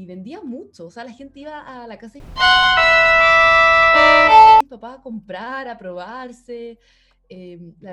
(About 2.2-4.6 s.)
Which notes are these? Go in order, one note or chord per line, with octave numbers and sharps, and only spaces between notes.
F#5 C6
E5 B5 E6
D6
D#4 D5
A4 A5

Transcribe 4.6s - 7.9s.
mis papás a comprar, a probarse, em, la